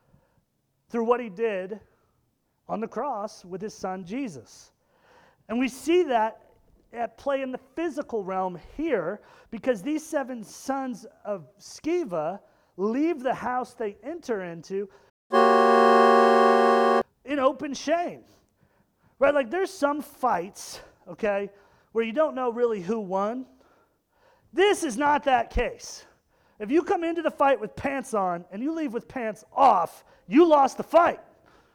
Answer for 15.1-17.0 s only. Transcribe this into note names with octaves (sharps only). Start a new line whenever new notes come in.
A#3 F#4 G4 C#5 C6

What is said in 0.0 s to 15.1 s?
through what he did on the cross with his son Jesus. And we see that at play in the physical realm here because these seven sons of Sceva leave the house they enter into